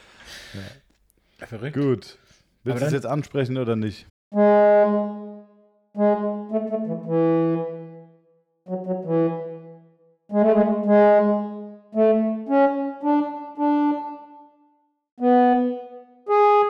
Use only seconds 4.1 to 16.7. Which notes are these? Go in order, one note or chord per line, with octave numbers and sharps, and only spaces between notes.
G#3
G#3
A3
A3
E3
E3
F#3
F#3
E3
G#3
A3
G#3
G#3
A3
C#4
D4
D4
B3
G#4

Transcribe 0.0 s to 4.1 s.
Verrückt. Gut. Willst du es jetzt ansprechen oder nicht?